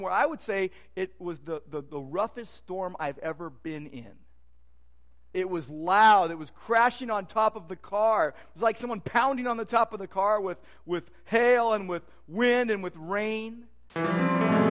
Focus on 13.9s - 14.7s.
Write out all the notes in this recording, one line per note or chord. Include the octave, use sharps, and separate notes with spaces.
E3
F3 G3
C4
G3
A3
B2 G#3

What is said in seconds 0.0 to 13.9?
where I would say it was the, the, the roughest storm I've ever been in. It was loud. It was crashing on top of the car. It was like someone pounding on the top of the car with, with hail and with wind and with rain.